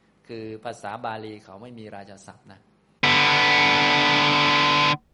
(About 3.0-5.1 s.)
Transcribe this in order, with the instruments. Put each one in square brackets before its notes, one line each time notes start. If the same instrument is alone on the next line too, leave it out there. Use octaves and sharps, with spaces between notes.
[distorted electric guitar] D3 B3